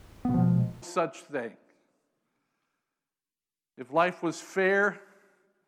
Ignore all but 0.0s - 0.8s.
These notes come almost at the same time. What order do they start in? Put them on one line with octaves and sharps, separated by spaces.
B3 B2 F3 G#3